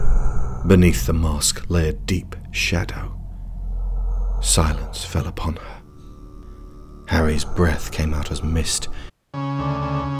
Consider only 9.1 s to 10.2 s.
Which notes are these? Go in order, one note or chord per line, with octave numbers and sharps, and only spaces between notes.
C#3
D2
C#3